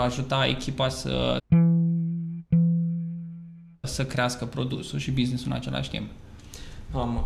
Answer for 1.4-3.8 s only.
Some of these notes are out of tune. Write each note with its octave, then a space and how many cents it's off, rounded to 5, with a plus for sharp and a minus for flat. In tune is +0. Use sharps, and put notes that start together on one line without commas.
E3 +30
E3 +40